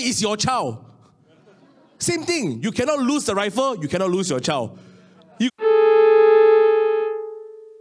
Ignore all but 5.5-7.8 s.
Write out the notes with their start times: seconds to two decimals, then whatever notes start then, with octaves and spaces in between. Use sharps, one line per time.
5.60 G#4 A4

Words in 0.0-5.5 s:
is your child. Same thing. You cannot lose the rifle, you cannot lose your child. You